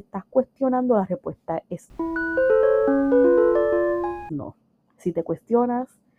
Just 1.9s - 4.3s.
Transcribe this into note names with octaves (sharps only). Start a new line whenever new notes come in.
E4
F#6
C5
A4
C#5
C#4
B4
F4
A4
D5
F4
G#5